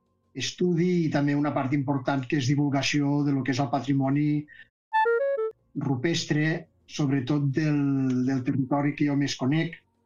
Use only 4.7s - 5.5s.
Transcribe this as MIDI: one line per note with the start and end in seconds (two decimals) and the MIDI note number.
4.94 5.03 81
5.05 5.19 70
5.19 5.37 73
5.38 5.47 69